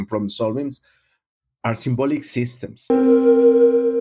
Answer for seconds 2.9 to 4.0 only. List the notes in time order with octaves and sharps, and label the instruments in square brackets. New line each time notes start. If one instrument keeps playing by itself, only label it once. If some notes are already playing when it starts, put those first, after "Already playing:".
Already playing: [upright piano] C4 [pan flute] A#4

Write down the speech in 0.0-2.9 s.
on problem solving, are symbolic systems.